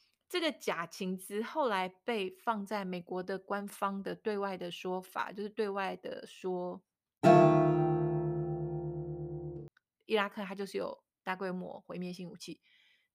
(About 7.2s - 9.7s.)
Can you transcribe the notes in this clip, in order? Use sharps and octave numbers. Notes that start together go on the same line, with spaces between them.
D2 C3 D#3 F4 E5 G5